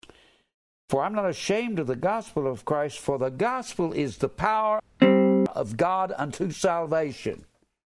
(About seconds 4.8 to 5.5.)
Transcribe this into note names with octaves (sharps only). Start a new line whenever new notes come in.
G3 C4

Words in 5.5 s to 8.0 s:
of God unto salvation.